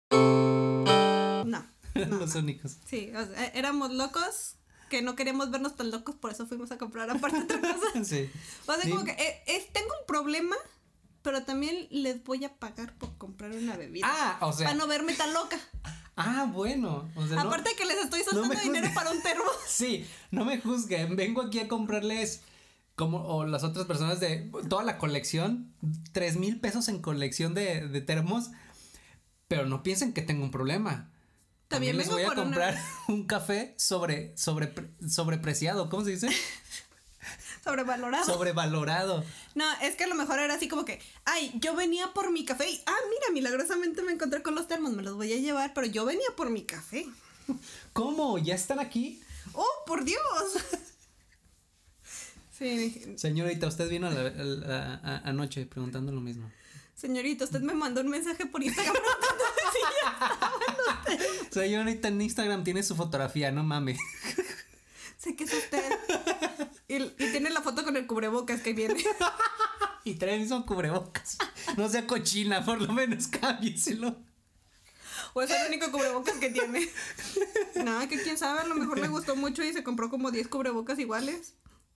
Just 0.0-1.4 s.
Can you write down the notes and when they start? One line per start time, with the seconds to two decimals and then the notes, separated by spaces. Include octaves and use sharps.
0.12 C3 A4 C#6
0.86 G3 D4 G4 A4 D#5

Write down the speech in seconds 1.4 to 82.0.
No, no, los no. únicos. Sí, o sea, éramos locos que no queríamos vernos tan locos, por eso fuimos a comprar aparte otra cosa. sí. O sea, Sí. como que eh, tengo un problema, pero también les voy a pagar por comprar una bebida. Ah, o sea. Para no verme tan loca. Ah, bueno. O sea, no- Aparte que les estoy soltando dinero para un termo. Sí, no me juzguen. Vengo aquí a comprarles como o las otras personas de toda la colección, tres mil pesos en colección de, de termos, pero no piensen que tengo un problema. También También les vengo voy a una- comprar un café sobre, sobre, sobrepreciado, ¿cómo se dice? Sobrevalorado. Sobrevalorado. No, es que a lo mejor era así como que, ay, yo venía por mi café y, ah, mira, milagrosamente me encontré con los termos, me los voy a llevar, pero yo venía por mi café. ¿Cómo? ¿Ya están aquí? ¡Oh, por Dios! Sí, Señorita, usted vino a la- a la- a- anoche preguntando lo mismo. señorita, usted me mandó un mensaje por Instagram preguntándome si. Señorita, en Instagram tiene su fotografía, no mames. Sé que es usted. Y, y tiene la foto con el cubrebocas que viene. Y traen son cubrebocas. No sea cochina, por lo menos cámbieselo. O es el único cubrebocas que tiene. Nada, que quién sabe, a lo mejor le gustó mucho y se compró como 10 cubrebocas iguales.